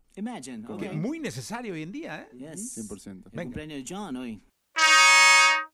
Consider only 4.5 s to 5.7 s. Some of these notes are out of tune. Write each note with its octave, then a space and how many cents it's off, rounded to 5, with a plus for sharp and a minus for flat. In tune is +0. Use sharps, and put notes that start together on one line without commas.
D#4 +15 C#5 +0